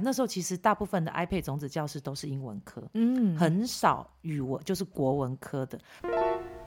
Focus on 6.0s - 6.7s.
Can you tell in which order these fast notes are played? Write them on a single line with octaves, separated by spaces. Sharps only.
F4 A#4 E5 A5 F#4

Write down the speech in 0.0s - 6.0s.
那时候其实大部分的 iPad 种子教室都是英文科，嗯，很少语文就是国文科的。